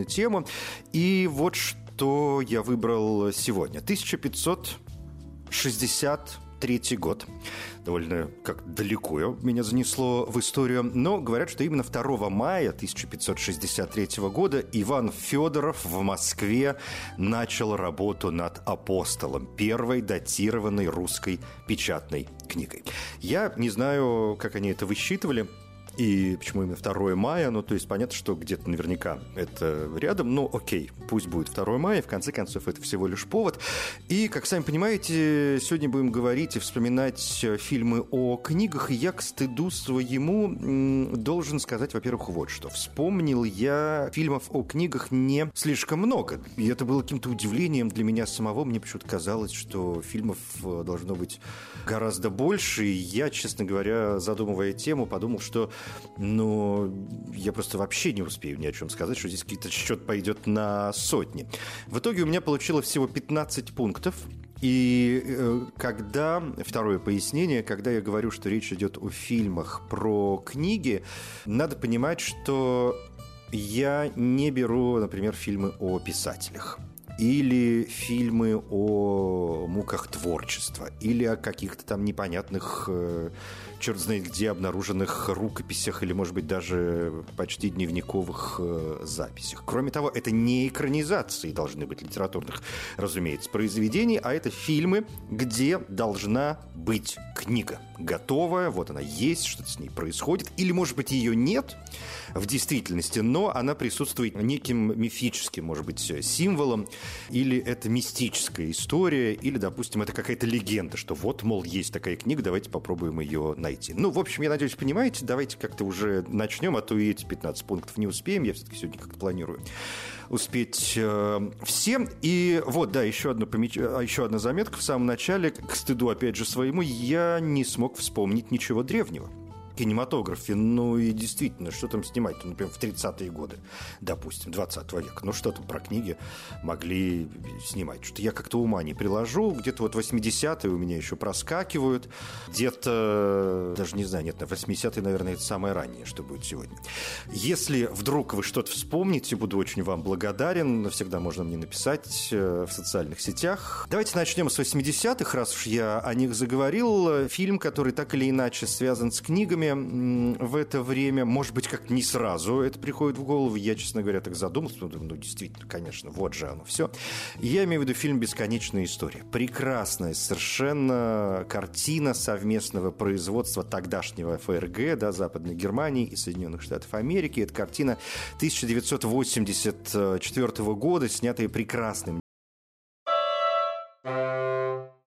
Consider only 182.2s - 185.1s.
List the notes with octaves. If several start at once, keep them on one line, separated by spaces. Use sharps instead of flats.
C#5 D5 E5
C3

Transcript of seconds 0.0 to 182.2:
тему. И вот что я выбрал сегодня. 1560 третий год. Довольно как далеко меня занесло в историю. Но говорят, что именно 2 мая 1563 года Иван Федоров в Москве начал работу над «Апостолом», первой датированной русской печатной книгой. Я не знаю, как они это высчитывали, и почему именно 2 мая? Ну, то есть понятно, что где-то наверняка это рядом. Ну, окей, пусть будет 2 мая. В конце концов, это всего лишь повод. И, как сами понимаете, сегодня будем говорить и вспоминать фильмы о книгах. И я, к стыду своему, должен сказать, во-первых, вот что. Вспомнил я фильмов о книгах не слишком много. И это было каким-то удивлением для меня самого. Мне почему-то казалось, что фильмов э, должно быть гораздо больше. И я, честно говоря, задумывая тему, подумал, что но я просто вообще не успею ни о чем сказать, что здесь какой-то счет пойдет на сотни. В итоге у меня получилось всего 15 пунктов, и э, когда, второе пояснение, когда я говорю, что речь идет о фильмах про книги, надо понимать, что я не беру, например, фильмы о писателях или фильмы о муках творчества, или о каких-то там непонятных, э, черт знает где, обнаруженных рукописях, или, может быть, даже почти дневниковых э, записях. Кроме того, это не экранизации должны быть литературных, разумеется, произведений, а это фильмы, где должна быть книга готовая, вот она есть, что-то с ней происходит, или, может быть, ее нет в действительности, но она присутствует неким мифическим, может быть, символом, или это мистическая история, или, допустим, это какая-то легенда, что вот, мол, есть такая книга, давайте попробуем ее найти. Ну, в общем, я надеюсь, понимаете, давайте как-то уже начнем, а то и эти 15 пунктов не успеем, я все-таки сегодня как-то планирую успеть э, все. И вот, да, еще, одно помеч... А, еще одна заметка в самом начале, к стыду, опять же, своему, я не смог вспомнить ничего древнего кинематографе, ну и действительно, что там снимать, ну, например, в 30-е годы, допустим, 20 века, ну что там про книги могли снимать, что я как-то ума не приложу, где-то вот 80-е у меня еще проскакивают, где-то, даже не знаю, нет, на 80-е, наверное, это самое раннее, что будет сегодня. Если вдруг вы что-то вспомните, буду очень вам благодарен, всегда можно мне написать э, в социальных сетях. Давайте начнем с 80-х, раз уж я о них заговорил. Фильм, который так или иначе связан с книгами, в это время, может быть, как не сразу это приходит в голову. Я, честно говоря, так задумался. Ну, ну действительно, конечно, вот же оно все. Я имею в виду фильм «Бесконечная история». Прекрасная совершенно картина совместного производства тогдашнего ФРГ, да, Западной Германии и Соединенных Штатов Америки. Это картина 1984 года, снятая прекрасным